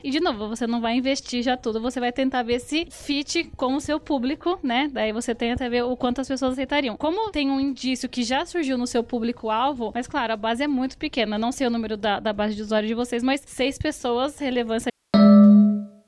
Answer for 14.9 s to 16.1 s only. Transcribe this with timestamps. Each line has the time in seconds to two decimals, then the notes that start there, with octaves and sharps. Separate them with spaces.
15.14 G#3 D5 E5